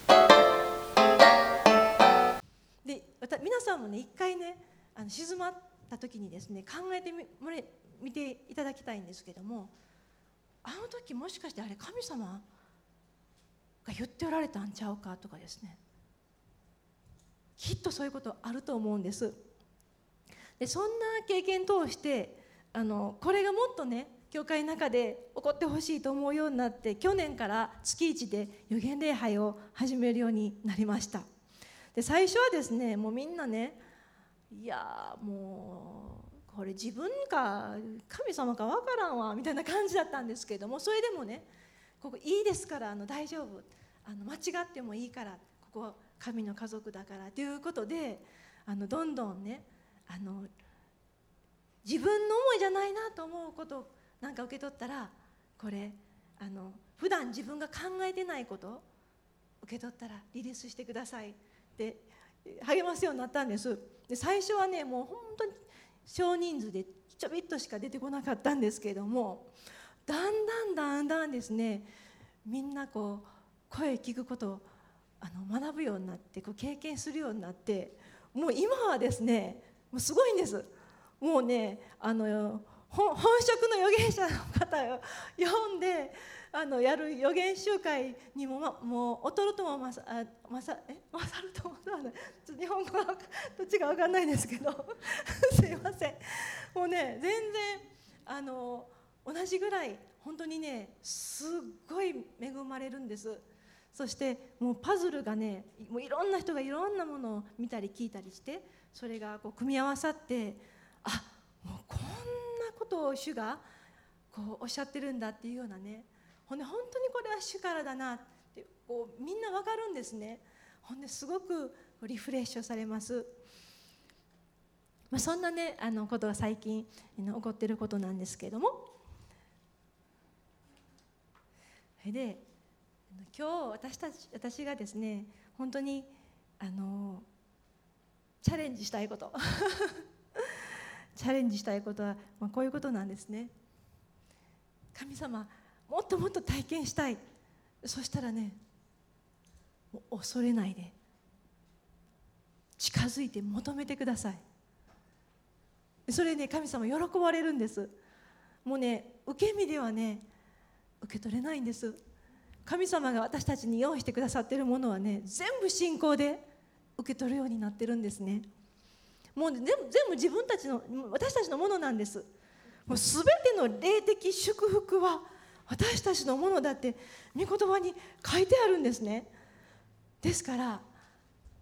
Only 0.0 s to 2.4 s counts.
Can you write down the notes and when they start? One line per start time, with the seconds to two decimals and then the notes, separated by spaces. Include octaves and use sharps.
0.09 A3 F#4 G#4 C#5 E5
0.30 F4 A4 C5 D5
0.97 A3 C4 G#4
1.19 A#3 G4 C#5 F5 A#5
1.66 A3 A4
2.00 F#3 B3 A4 G5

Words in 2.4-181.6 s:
で皆さんもね一回ねあの静まった時にですね考えてみ見ていただきたいんですけどもあの時もしかしてあれ神様が言っておられたんちゃうかとかですね。きっとそういうことあると思うんです。でそんな経験通してあのこれがもっとね教会の中で起こってほしいと思うようになって去年から月1で予言礼拝を始めるようになりました。で最初はですねもうみんなねいやもうこれ自分か神様か分からんわみたいな感じだったんですけどもそれでもねここいいですからあの大丈夫。あの間違ってもいいからここ神の家族だからということであのどんどんねあの自分の思いじゃないなと思うことなんか受け取ったらこれあの普段自分が考えてないこと受け取ったらリリースしてくださいって励ますようになったんです。で最初はねもう本当に少人数でちょびっとしか出てこなかったんですけれどもだんだんだんだんですねみんなこう声聞くことあの学ぶようになってこう経験するようになってもう今はですねもうすごいんです。もうねあの本職の預言者の方を呼んであのやる預言集会にも、ま、もう劣るともまさまさえ？勝るとも日本語はどっちか分かんないですけど。すいません。もうね全然あの同じぐらい本当にねすっごい恵まれるんです。そしてもうパズルがねもういろんな人がいろんなものを見たり聞いたりしてそれがこう組み合わさってあもうこんなことを主がこうおっしゃってるんだっていうようなねほんで本当にこれは主からだなってこうみんな分かるんですね。ほんですごくリフレッシュされます、まあ、そんなねあのことが最近起こってることなんですけれども。で今日私たち私がですね本当にあのチャレンジしたいこと。チャレンジしたいことは、まあ、こういうことなんですね。神様もっともっと体験したい。そしたらね恐れないで近づいて求めてください。それね神様喜ばれるんです。もうね受け身ではね受け取れないんです。神様が私たちに用意してくださっているものはね全部信仰で受け取るようになってるんですね。もう全部全部自分たちの私たちのものなんです。もう全ての霊的祝福は私たちのものだって御言葉に書いてあるんですね。ですから